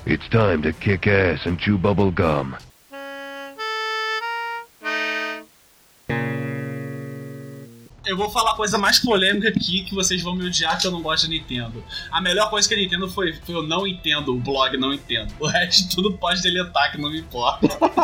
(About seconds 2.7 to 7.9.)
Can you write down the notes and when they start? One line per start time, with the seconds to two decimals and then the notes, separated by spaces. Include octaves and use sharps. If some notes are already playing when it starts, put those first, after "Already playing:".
2.92 C#4
3.58 A4
4.21 A#4
4.83 A3 D#4
6.09 A#2 C#3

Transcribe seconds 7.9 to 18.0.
Eu vou falar a coisa mais polêmica aqui que vocês vão me odiar que eu não gosto de Nintendo. A melhor coisa que a Nintendo foi, foi eu não entendo, o blog não entendo. O resto tudo pode deletar, que não me importa.